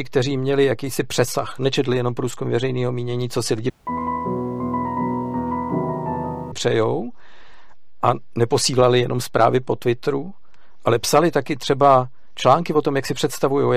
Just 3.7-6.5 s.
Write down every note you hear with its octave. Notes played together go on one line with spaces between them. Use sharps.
E2 B5
C6
B5
B2 F#3
E2 C6
B5
A#5
B2 F#3 B5
E2 A#5
B5
C3 D#3 F#3 B5
A#5
E2 A5
D#5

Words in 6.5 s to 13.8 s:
přejou, a neposílali jenom zprávy po Twitteru, ale psali taky třeba články o tom, jak si představují,